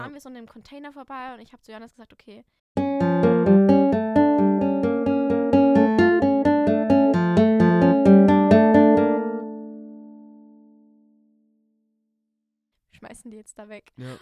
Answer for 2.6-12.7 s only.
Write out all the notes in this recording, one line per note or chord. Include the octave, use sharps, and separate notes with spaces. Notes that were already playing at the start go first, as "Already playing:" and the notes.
C#4
F3
A#3
G3
C#4
A3
D4
G3
C#4
A#3
C#4
A#3
C#4
A3
F4
C#4
D4
A3
C#4
F3
A3
F3
C#4
G3
D4
A3
D4
A#3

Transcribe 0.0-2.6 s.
fahren wir so an dem Container vorbei und ich habe zu Johannes gesagt, okay,